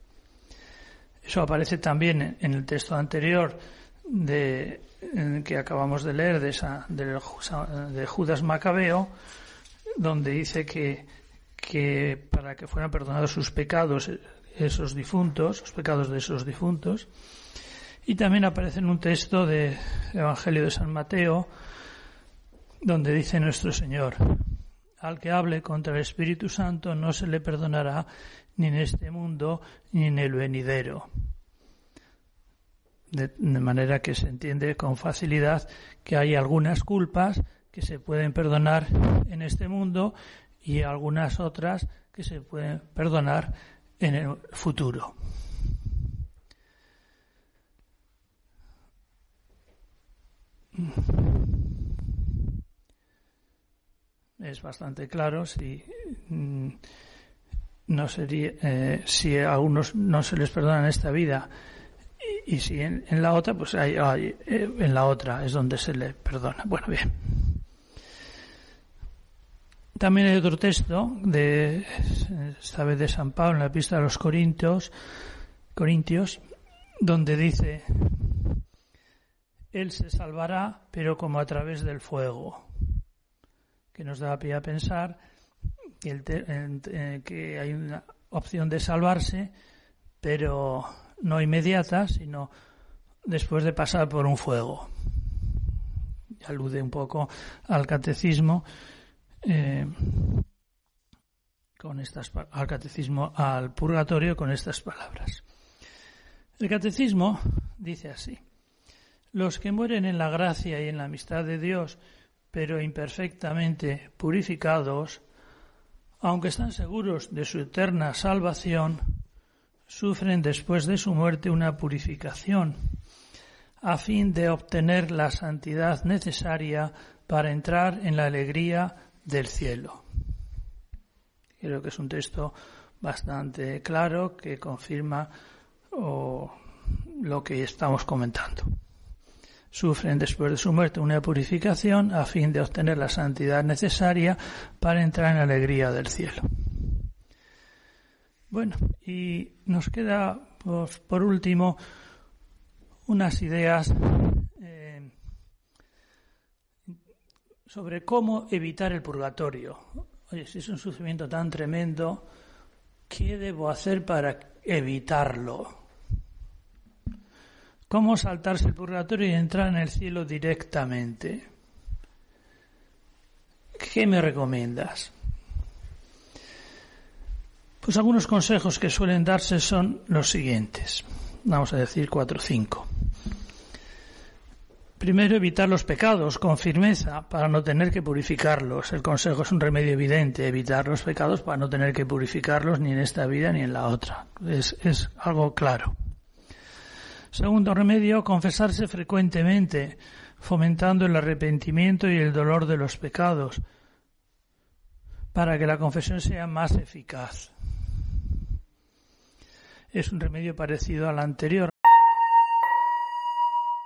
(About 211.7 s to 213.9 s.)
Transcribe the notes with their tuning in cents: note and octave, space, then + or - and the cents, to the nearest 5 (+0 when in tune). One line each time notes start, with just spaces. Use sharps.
A#5 -15
A#5 +45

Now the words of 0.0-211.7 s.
Eso aparece también en el texto anterior de, que acabamos de leer de, esa, de, Judas Macabeo, donde dice que, que para que fueran perdonados sus pecados, esos difuntos, los pecados de esos difuntos, y también aparece en un texto del Evangelio de San Mateo, donde dice nuestro Señor, al que hable contra el Espíritu Santo no se le perdonará ni en este mundo ni en el venidero. De, manera que se entiende con facilidad que hay algunas culpas que se pueden perdonar en este mundo y algunas otras que se pueden perdonar en el futuro. Es bastante claro si mm, no sería, eh, si a unos no se les perdona en esta vida y, si en, la otra, pues hay, eh, en la otra es donde se le perdona. Bueno, bien. También hay otro texto de esta vez de San Pablo en la epístola de los Corintios, Corintios, donde dice él se salvará, pero como a través del fuego, que nos da pie a pensar que, hay una opción de salvarse, pero no inmediata, sino después de pasar por un fuego. Alude un poco al catecismo, eh, con estas, al catecismo, al purgatorio con estas palabras. El catecismo dice así, los que mueren en la gracia y en la amistad de Dios, pero imperfectamente purificados, aunque están seguros de su eterna salvación, sufren después de su muerte una purificación, a fin de obtener la santidad necesaria para entrar en la alegría del cielo. Creo que es un texto bastante claro que confirma lo que estamos comentando sufren después de su muerte una purificación a fin de obtener la santidad necesaria para entrar en la alegría del cielo. Bueno, y nos queda pues, por último unas ideas eh, sobre cómo evitar el purgatorio. Oye, si es un sufrimiento tan tremendo, ¿Qué debo hacer para evitarlo? ¿Cómo saltarse el purgatorio y entrar en el cielo directamente? ¿Qué me recomiendas? Pues algunos consejos que suelen darse son los siguientes. Vamos a decir cuatro o cinco. Primero, evitar los pecados con firmeza para no tener que purificarlos. El consejo es un remedio evidente, evitar los pecados para no tener que purificarlos ni en esta vida ni en la otra. Es, es algo claro. Segundo remedio, confesarse frecuentemente, fomentando el arrepentimiento y el dolor de los pecados, para que la confesión sea más eficaz es un remedio parecido al anterior.